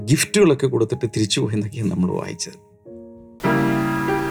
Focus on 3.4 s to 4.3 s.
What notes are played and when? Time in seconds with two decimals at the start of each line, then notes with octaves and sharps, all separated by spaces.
3.43 C#3 G3 A#3 E4
4.08 G4